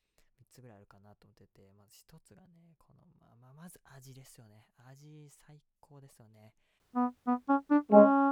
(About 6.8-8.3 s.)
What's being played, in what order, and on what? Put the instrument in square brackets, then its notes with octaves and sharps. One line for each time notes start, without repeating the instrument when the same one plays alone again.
[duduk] B3
B3
C#4
D4
[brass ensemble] G#3 [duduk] C#4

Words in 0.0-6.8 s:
3つぐらいあるかなと思ってて、まず1つがね、この、まあまあ、まず味ですよね。味最高ですよね。